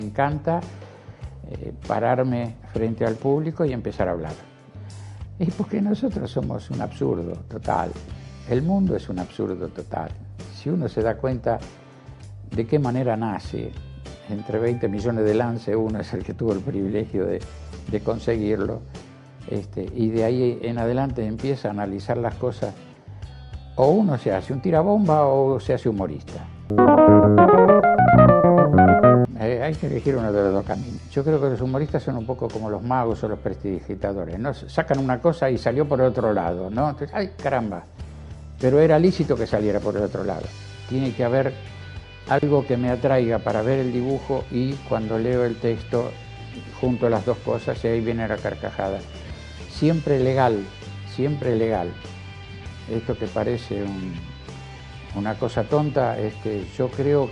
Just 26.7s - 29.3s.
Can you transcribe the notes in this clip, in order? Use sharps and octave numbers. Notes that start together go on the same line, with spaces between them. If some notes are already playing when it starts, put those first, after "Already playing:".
Already playing: G#2
B3 F#4
D4
B3 D#4
G#2
G#2
F#3 F4
G#4
F#3 A#4
G#3 D5
G#3 F5
B1 F#5
F5
B1 D#5
F3 D5
F3
D3 D5
F#2 F#5
G#3 F5
B2 D#5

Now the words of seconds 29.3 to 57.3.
Eh, hay que elegir uno de los dos caminos. Yo creo que los humoristas son un poco como los magos o los prestidigitadores, ¿no? Sacan una cosa y salió por el otro lado, ¿no? Entonces, ay, caramba. Pero era lícito que saliera por el otro lado. Tiene que haber algo que me atraiga para ver el dibujo y cuando leo el texto junto a las dos cosas y ahí viene la carcajada. Siempre legal, siempre legal. Esto que parece un, una cosa tonta es que yo creo